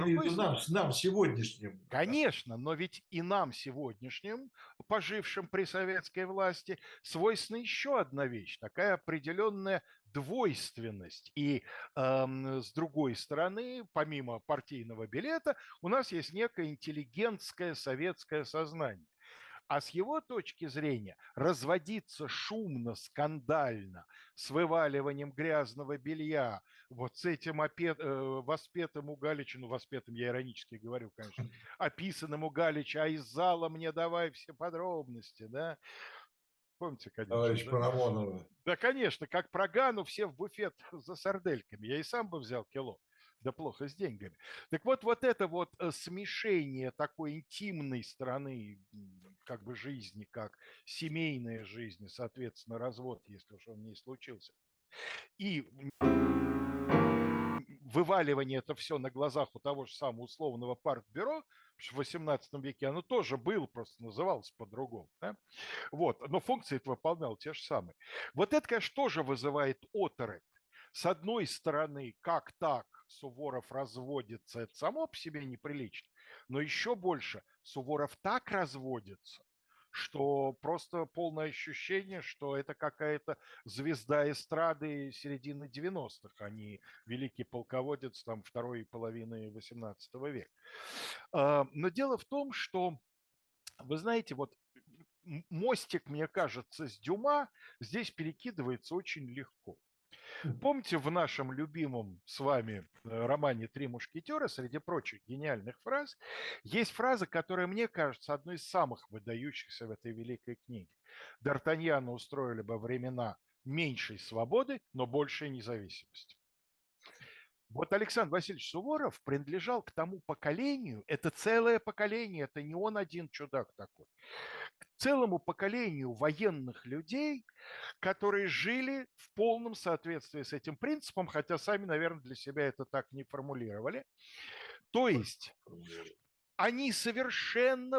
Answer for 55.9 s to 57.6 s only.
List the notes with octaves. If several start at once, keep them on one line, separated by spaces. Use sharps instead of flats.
E2 C#3 G3 C4 E4
G1 G2 E3 A#3